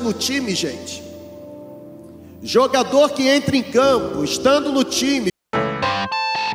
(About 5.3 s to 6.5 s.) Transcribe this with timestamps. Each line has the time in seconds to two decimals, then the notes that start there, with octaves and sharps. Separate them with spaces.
5.53 C#2 E3 A3
5.82 G2 C5
6.12 A5
6.36 G#2 A4